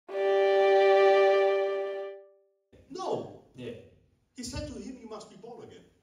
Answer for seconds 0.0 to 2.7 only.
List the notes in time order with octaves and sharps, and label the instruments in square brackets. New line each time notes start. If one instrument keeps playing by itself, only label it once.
[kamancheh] G4 D5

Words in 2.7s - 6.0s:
No. Nie. He said to him, You must be born again.